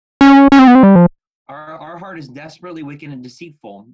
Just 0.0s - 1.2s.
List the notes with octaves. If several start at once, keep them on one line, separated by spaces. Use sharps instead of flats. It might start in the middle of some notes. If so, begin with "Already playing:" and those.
C#4
C#4
C4
B3
C4
G3
F3